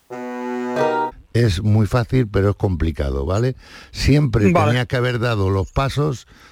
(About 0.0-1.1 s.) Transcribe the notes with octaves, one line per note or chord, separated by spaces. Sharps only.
B2
D#4 G4 A#4